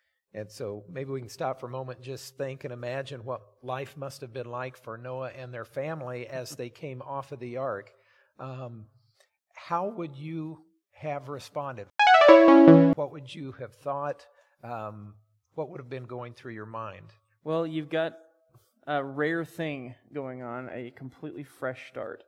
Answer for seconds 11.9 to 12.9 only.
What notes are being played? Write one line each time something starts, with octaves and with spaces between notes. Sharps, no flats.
G#5
F#5
E5
D5
E4 C#5
C#4
E3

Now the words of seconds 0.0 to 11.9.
And so maybe we can stop for a moment and just think and imagine what life must have been like for Noah and their family as they came off of the ark. Um, how would you have responded?